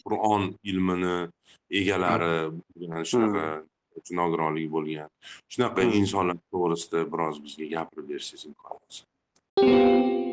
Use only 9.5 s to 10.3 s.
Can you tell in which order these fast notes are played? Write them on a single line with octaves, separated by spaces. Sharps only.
G4 C4 B3 F4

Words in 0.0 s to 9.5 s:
qur'on ilmini egalari bo'lgan shunaqa nogironligi bo'lgan shunaqa insonlar to'g'risida biroz bizga gapirib bersangiz imkon bo'lsa